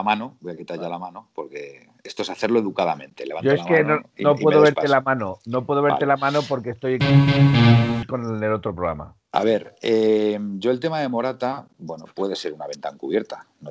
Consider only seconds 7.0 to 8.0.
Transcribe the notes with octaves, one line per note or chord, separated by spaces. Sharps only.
C#3
C#3
A#2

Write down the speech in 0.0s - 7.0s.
mano, voy a quitar ya la mano, porque esto es hacerlo educadamente. yo es que no, puedo verte la mano, no puedo verte la mano porque estoy